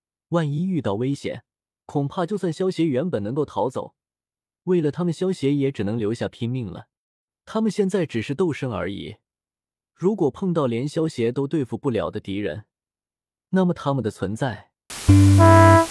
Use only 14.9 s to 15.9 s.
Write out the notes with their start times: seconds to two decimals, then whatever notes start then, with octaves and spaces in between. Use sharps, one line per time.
15.09 G2 D4
15.40 E4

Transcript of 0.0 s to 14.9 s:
万一遇到危险，恐怕就算萧邪原本能够逃走，为了他们，萧邪也只能留下拼命了。他们现在只是斗圣而已，如果碰到连萧邪都对付不了的敌人，那么他们的存在